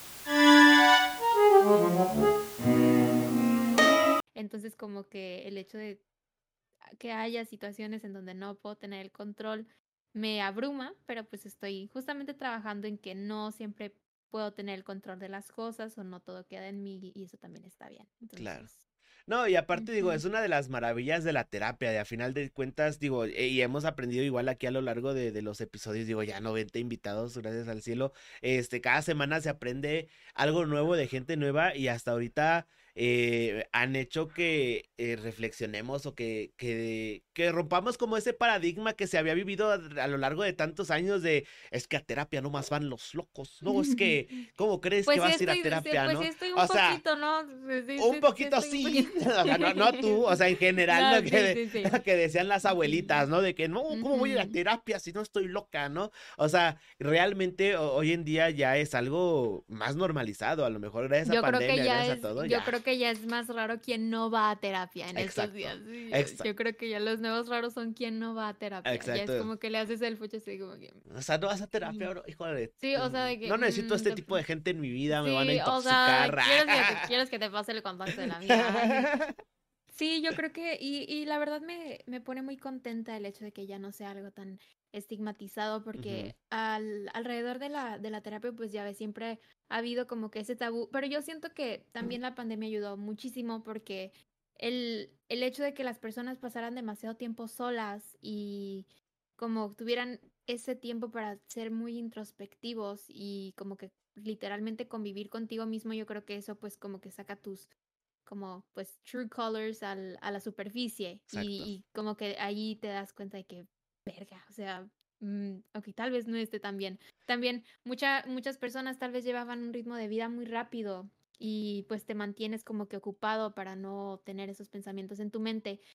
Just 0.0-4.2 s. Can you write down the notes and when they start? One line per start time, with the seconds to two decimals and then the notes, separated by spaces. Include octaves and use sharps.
0.24 D4 B5 G#6 A6
0.66 F#5
1.20 A#4
1.35 G#4
1.50 G4
1.62 G#3
1.76 F3
1.93 F#3
2.07 D2
2.21 G#4
2.60 B2 D#3
3.30 A#3 C4
3.78 C#4 E4 D#5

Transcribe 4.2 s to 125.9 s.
Entonces como que el hecho de que haya situaciones en donde no puedo tener el control me abruma, pero pues estoy justamente trabajando en que no siempre puedo tener el control de las cosas o no todo queda en mí y eso también está bien. claro. No, y aparte digo, es una de las maravillas de la terapia, de a final de cuentas, digo, e, y hemos aprendido igual aquí a lo largo de, de, los episodios, digo, ya 90 invitados, gracias al cielo, este, cada semana se aprende algo nuevo de gente nueva y hasta ahorita eh, han hecho que eh, reflexionemos o que, que, que, rompamos como ese paradigma que se había vivido a, lo largo de tantos años de es que a terapia no más van los locos, no, es que, ¿cómo crees que pues vas a ir a terapia, pues no? Estoy un poquito, ¿no? un poquito sí, no, tú, o sea, en general, lo que, que, decían las abuelitas, ¿no? De que no, ¿cómo voy a ir a terapia si no estoy loca, no? O sea, realmente hoy en día ya es algo más normalizado, a lo mejor gracias a pandemia, gracias a todo. Yo creo que ya es más raro quien no va a terapia en estos días. yo, creo que ya los nuevos raros son quien no va a terapia. Ya es como que le haces el fucho así como que... O sea, no vas a terapia, bro, híjole. Sí, o sea, de que... No necesito este mm, tipo de gente en mi vida, me van a intoxicar. O sea, quieres que, te, quieres que te pase el contacto de la vida. Sí, yo creo que, y, y la verdad me, me pone muy contenta el hecho de que ya no sea algo tan estigmatizado porque al, alrededor de la, de la terapia pues ya ves, siempre ha habido como que ese tabú, pero yo siento que también la pandemia ayudó muchísimo porque el, el hecho de que las personas pasaran demasiado tiempo solas y como tuvieran ese tiempo para ser muy introspectivos y como que literalmente convivir contigo mismo, yo creo que eso pues como que saca tus como pues true colors al, a la superficie y, y, como que ahí te das cuenta de que verga, o sea, mm, ok, tal vez no esté tan bien. También mucha, muchas personas tal vez llevaban un ritmo de vida muy rápido y pues te mantienes como que ocupado para no tener esos pensamientos en tu mente